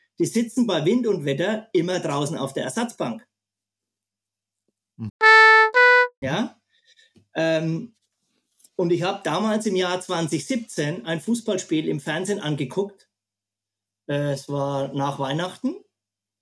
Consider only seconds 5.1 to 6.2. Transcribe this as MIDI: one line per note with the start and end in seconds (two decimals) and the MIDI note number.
5.22 5.65 69
5.75 6.02 71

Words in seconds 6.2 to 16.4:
Ja? Ähm, und ich habe damals im Jahr 2017 ein Fußballspiel im Fernsehen angeguckt. Äh, es war nach Weihnachten.